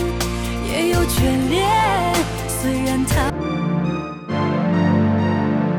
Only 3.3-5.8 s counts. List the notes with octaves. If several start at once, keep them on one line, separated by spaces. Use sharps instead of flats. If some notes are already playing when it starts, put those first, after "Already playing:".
Already playing: D#2 D3 F3
D6
D#6
G2 D3 F3 A3 C6
A#5
A#5